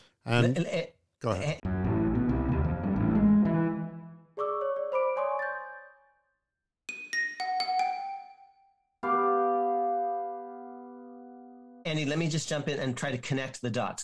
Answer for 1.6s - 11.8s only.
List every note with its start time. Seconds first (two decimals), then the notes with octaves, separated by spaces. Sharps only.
1.65 F#2
1.84 A1
2.15 B2
2.29 C2
2.52 D#2
2.64 F2
2.83 G2
2.96 A1
3.15 G#3
3.45 E3
4.37 G#4 D5 C#6 D6 E6
4.61 C#5
4.76 D5
4.92 C5 B5 D6 D7
5.16 C#5 D5 G#5 C6 C#6 D#6
5.39 G6 A6
6.89 D#7
7.13 A#6
7.40 F#5
7.60 F#5
7.79 G5
9.03 B3 G4 F5 D6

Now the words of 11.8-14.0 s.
Andy, let me just jump in and try to connect the dots.